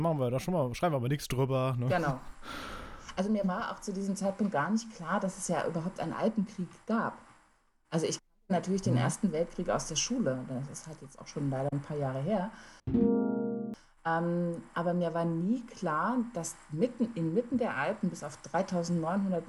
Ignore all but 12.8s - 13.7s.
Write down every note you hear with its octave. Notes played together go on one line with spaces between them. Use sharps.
C3
A#3
G#3